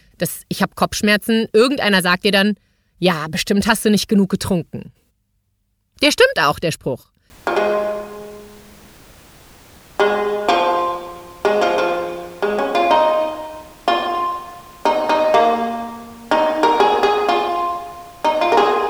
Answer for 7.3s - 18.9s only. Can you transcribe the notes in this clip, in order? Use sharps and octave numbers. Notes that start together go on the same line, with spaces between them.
F3
G#3
G#3
F3
G#3
F3
F3
G#3
C#4
F4
D#4
F4
D#4
D#4
A#3
D#4
A#4
G#4
G#4
F4
D#4
F4
A#4
G#4